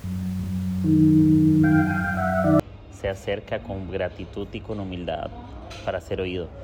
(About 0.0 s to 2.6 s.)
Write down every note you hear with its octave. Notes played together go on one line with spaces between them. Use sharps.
F#2
F#2
D#3
F#2
F#2 F5 G5
G#5
F5 G5
F#2
E5 F#5
D#3 D5 E5